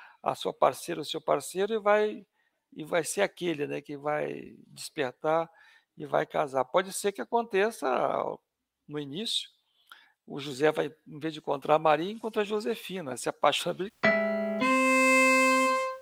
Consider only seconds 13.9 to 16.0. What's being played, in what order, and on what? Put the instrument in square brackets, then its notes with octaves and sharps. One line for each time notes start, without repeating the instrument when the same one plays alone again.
[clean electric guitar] G3 G#3 E5
[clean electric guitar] C4 [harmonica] C5